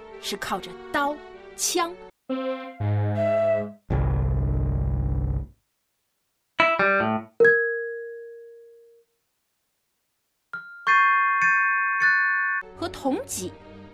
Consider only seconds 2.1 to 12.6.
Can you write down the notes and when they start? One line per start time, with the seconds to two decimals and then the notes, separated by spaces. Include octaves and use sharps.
2.29 C4 F5
2.80 G#2
3.15 E5
3.90 G1 C2
6.60 E4
6.79 G3
7.00 A2
7.40 A#4 G#6
10.53 F6
10.87 C#6 G6 A6 C7 D#7
11.42 G6 A6 C#7 D#7
12.00 F#6 A6 C#7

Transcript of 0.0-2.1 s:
是靠着刀、枪